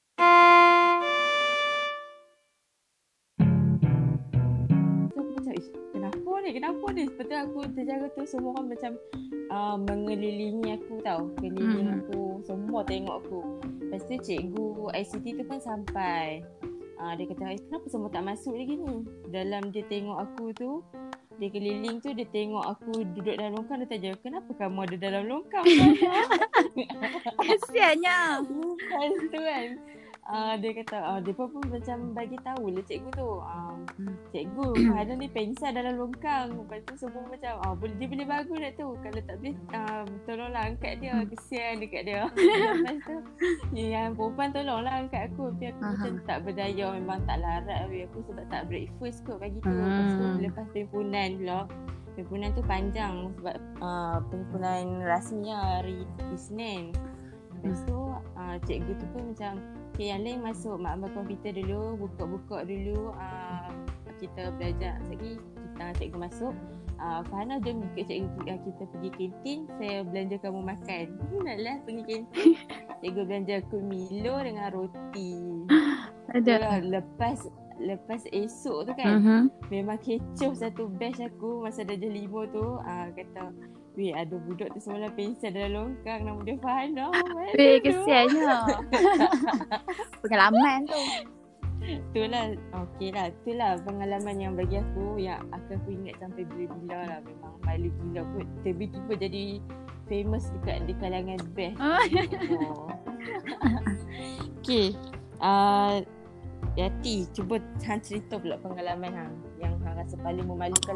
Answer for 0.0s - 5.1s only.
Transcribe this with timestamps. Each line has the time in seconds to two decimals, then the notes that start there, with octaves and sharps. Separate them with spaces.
0.19 F4
1.02 D5
3.40 G2 C#3 F3 G#3
3.82 C2 B2 D3 E3
4.33 D#1 B2
4.70 D#3 F#3 C#4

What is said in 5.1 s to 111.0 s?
tu aku macam, kenapa ni? Kenapa ni? Seperti aku terjaga tu semua orang macam uh, mengelilingi aku tau. Keliling hmm. aku, semua tengok aku. Lepas tu cikgu ICT tu pun sampai. Uh, dia kata, kenapa semua tak masuk lagi ni? Dalam dia tengok aku tu, dia keliling tu dia tengok aku duduk dalam longkang dia tanya kenapa kamu ada dalam longkang kasiannya lepas tu kan uh, dia kata uh, dia pun, pun macam bagi tahu lah cikgu tu. Uh, cikgu ada ni pengsan dalam longkang. Lepas tu semua macam uh, boleh dia boleh bagus nak tu. Kalau tak boleh uh, tolonglah angkat dia. Kesian dekat dia. Lepas tu yang perempuan tolonglah angkat aku. Tapi aku macam tak berdaya memang tak larat aku sebab tak breakfast kot pagi tu. Lepas tu lepas pimpunan pula. Pimpunan tu panjang sebab uh, pimpunan rasmi lah hari Isnin. Lepas tu uh, cikgu tu pun macam Okay, yang lain masuk mak ambil komputer dulu, buka-buka dulu. Uh, kita belajar lagi, kita cikgu masuk. Uh, Fahana jom ikut cikgu uh, kita pergi kantin, saya belanja kamu makan. Naklah pergi kantin. cikgu belanja aku Milo dengan roti. Ada. lepas lepas esok tu kan, uh-huh. memang kecoh satu batch aku masa dah jadi lima tu. Uh, kata, Weh ada budak tu semalam pensan dalam longkang Nama dia Fahana Weh kesiannya. Pengalaman tu. Itulah Okey lah. Itulah pengalaman yang bagi aku Yang akan aku ingat sampai bila-bila lah. Memang malu gila pun Tiba-tiba jadi Famous dekat di kalangan best. Oh. Okay uh, Yati Cuba Han cerita pula pengalaman hang Yang hang rasa paling memalukan